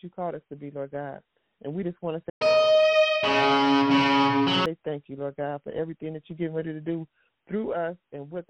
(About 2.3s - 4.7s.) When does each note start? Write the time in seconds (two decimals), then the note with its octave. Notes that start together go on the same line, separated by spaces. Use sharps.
2.42 D#5
3.23 C#3
3.91 C#3
4.47 F#3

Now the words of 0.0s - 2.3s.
you called us to be, Lord God. And we just want to